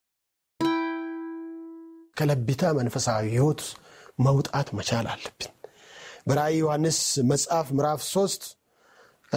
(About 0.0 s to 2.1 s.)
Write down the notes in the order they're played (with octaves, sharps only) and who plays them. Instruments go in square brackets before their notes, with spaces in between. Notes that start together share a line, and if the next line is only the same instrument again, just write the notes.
[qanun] E4 G5